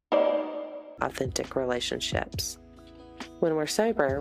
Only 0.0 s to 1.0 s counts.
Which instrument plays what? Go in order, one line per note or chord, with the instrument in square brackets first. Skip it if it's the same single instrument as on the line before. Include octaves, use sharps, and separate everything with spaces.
[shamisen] D#4 C5 D5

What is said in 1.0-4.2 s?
authentic relationships. When we're sober,